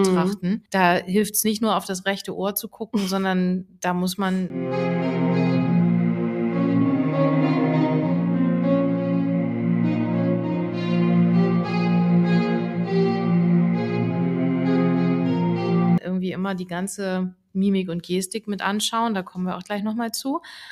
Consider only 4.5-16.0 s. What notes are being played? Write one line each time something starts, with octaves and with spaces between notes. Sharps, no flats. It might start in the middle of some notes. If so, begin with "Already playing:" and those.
Already playing: C3 F3
G#4
A#4
G#4
A#2 F3
C#4
C3 D#3
C#4
F4
D#4
A#2 F3 C#4
C4
C#4
C#4
A#2 F3
D#4
C#4
A#2 F3 D#4
F4
G4
A#2 F3 G#4
G#4
A#2 F3 G4
G#4
C3 F3
G#4
G#4
A#2 F3 A#4
G4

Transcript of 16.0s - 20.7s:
irgendwie immer die ganze Mimik und Gestik mit anschauen. Da kommen wir auch gleich nochmal zu.